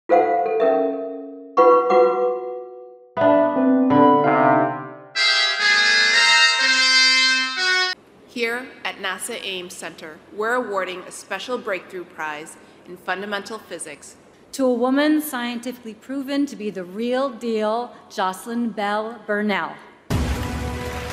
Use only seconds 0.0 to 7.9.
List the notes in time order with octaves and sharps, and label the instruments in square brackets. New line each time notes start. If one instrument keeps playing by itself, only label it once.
[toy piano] F4 A4 C5 F5 F#5
A4
C#4 A#4 E5
F4 B4 F#5 B5 C#6
F4 F#4 B4 F#5 D6
[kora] B3 D4 [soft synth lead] E5
[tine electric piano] C4 [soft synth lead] B4
[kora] D3 [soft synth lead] B5
[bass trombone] C3 [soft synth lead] D#4 [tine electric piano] F5
[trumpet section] G4 G#4 C5 E5 F5 G5
G3 A3 B3 G#4
A#4 C5 E5 A#5
C4 C5
F#4